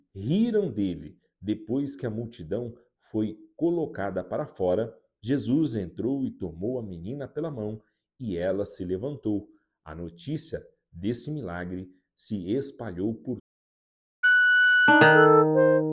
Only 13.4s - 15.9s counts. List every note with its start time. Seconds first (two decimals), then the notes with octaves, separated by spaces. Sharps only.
14.23 F#6
14.88 D4 D#4
15.01 D#3
15.14 A4
15.55 C5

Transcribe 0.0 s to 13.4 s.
riram dele. Depois que a multidão foi colocada para fora, Jesus entrou e tomou a menina pela mão e ela se levantou. A notícia desse milagre se espalhou por